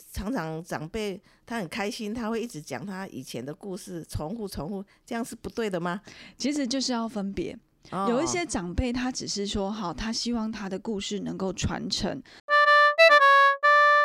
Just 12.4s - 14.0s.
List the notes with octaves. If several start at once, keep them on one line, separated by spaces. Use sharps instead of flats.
D5
D5
E5
D5
C#5
D5